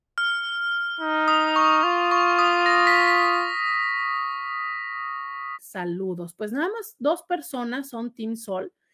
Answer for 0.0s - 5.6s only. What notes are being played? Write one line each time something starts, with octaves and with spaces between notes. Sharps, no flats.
F6
D#4
D#6
C#6
F4
C#6
D#6
A#6
B6
B6